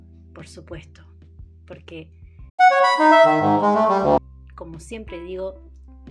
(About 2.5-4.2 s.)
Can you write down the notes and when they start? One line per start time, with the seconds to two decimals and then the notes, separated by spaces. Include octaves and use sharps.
2.60 F#5
2.71 C#5
2.84 B5
2.99 D#4
3.11 E5
3.25 D#3
3.40 G#2
3.61 G#3
3.74 A3
3.88 G3
4.01 D2